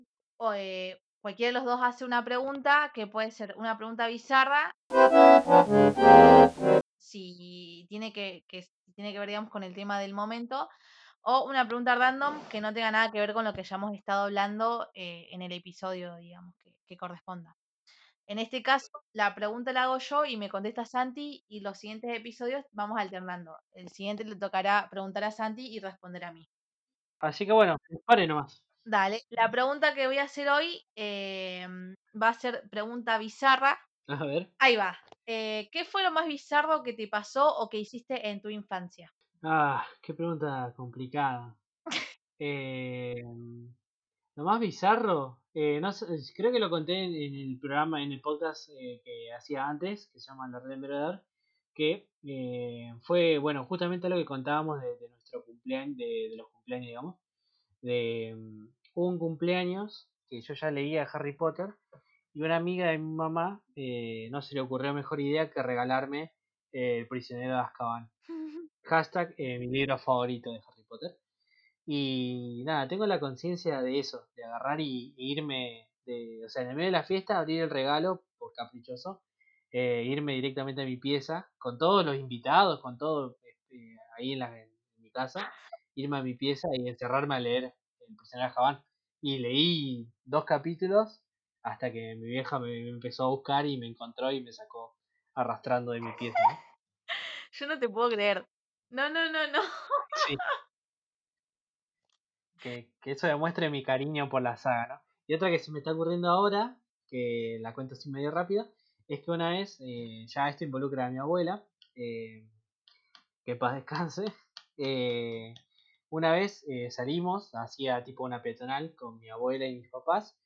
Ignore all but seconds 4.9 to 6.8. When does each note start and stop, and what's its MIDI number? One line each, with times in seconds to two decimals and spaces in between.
4.92 5.06 60
4.92 5.06 64
4.92 5.06 67
4.92 5.06 71
4.92 5.06 72
5.11 5.37 59
5.11 5.37 61
5.11 5.37 64
5.11 5.37 76
5.47 5.60 53
5.47 5.60 59
5.47 5.60 61
5.47 5.60 62
5.66 5.88 43
5.66 5.88 49
5.66 5.88 56
5.98 6.44 40
5.98 6.44 56
5.98 6.44 58
5.98 6.44 60
5.98 6.44 67
5.98 6.44 79
6.58 6.78 51
6.58 6.78 54
6.58 6.78 55
6.58 6.78 60